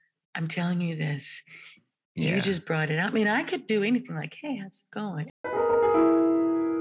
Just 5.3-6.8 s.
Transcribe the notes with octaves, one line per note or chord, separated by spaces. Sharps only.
B4
G#4
A#4
A#4
G#4
E4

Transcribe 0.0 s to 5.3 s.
I'm telling you this. Yeah. You just brought it up. I mean, I could do anything like, hey, how's it going?